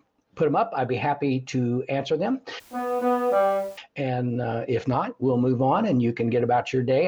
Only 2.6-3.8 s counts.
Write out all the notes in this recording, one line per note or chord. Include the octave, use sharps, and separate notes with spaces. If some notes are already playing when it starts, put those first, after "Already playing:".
B3
B3
G3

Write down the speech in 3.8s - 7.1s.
And uh, if not, we'll move on and you can get about your day.